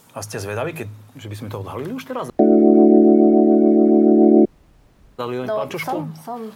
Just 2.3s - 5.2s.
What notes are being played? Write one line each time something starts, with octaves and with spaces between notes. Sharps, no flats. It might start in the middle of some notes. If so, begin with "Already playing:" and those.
A3 D4 E4 F#4